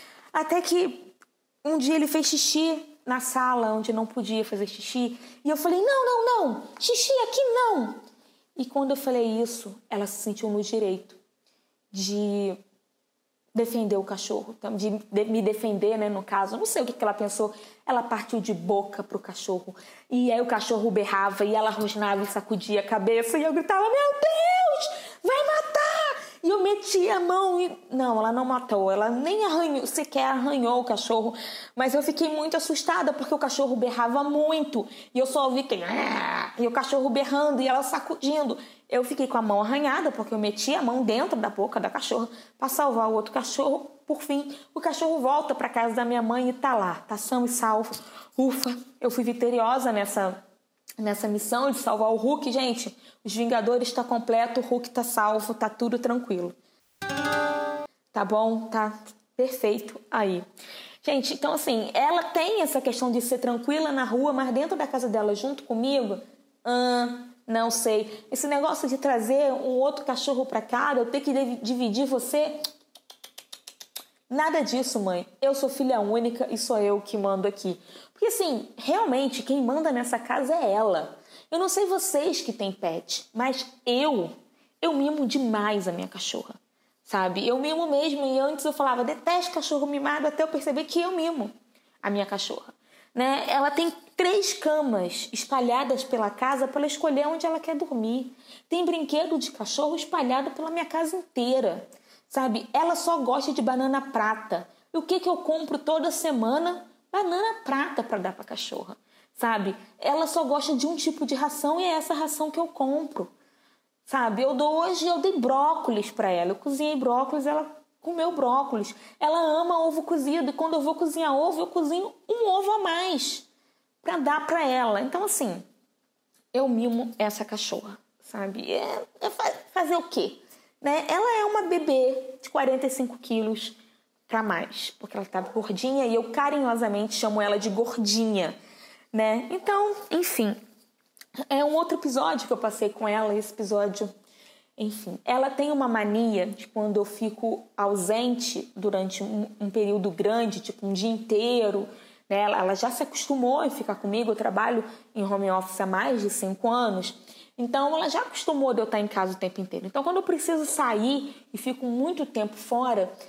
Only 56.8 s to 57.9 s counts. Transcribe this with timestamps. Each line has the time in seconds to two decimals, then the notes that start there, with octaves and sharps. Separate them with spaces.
57.02 G4
57.09 C#4
57.17 D4
57.25 G#4
57.32 G4